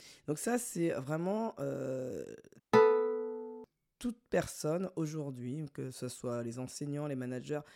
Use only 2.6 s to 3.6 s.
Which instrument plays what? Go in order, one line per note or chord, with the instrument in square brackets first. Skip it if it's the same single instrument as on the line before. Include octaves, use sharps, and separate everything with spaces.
[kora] B3 A4 B4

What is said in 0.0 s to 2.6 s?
Donc ça, c'est vraiment euh,